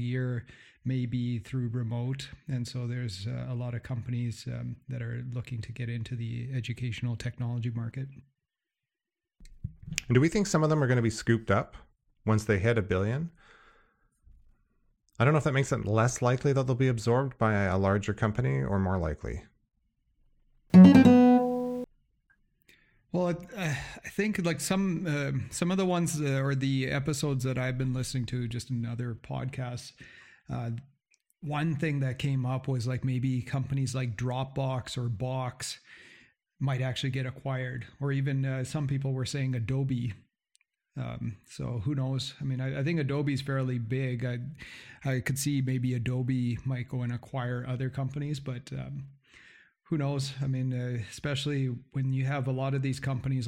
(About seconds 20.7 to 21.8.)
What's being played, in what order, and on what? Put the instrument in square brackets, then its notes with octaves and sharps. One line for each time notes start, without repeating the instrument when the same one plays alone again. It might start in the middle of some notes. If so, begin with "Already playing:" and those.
[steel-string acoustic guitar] F#3
C#4
C4
B3